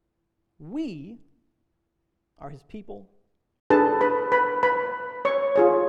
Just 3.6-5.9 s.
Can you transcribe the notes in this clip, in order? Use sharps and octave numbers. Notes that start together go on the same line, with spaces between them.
D4 G#4 A4 B4 A5
B4 B5
B4 B5
B4 B5
C#5 C#6
F4 G#4 C#5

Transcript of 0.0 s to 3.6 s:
we are his people,